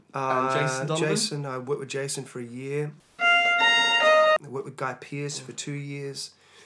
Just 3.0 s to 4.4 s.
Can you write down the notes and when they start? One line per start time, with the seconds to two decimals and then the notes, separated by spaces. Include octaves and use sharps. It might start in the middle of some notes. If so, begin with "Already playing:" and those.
3.20 F5
3.59 A#5
4.02 D#5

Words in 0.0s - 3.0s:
Uh, Jason Donovan? Jason, I worked with Jason for a year.